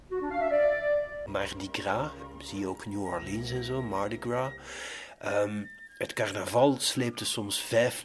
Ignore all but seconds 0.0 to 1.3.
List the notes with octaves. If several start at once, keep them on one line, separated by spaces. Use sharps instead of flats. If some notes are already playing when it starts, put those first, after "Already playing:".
F#4
D4
F5
E5
D5